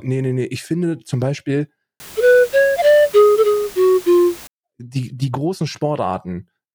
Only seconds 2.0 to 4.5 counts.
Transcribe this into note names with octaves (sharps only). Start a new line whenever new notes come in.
A4
B4
C#5
F5
D5
G#4
A4
G#4
F#4
F4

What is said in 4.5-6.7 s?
die, die großen Sportarten,